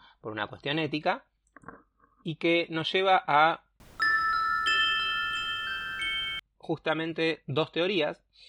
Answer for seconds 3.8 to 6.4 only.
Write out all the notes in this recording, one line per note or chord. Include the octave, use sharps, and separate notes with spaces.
E6 A6
F6
A6 E7 G7
F6
A6 E7 G7
G6
C#7 G7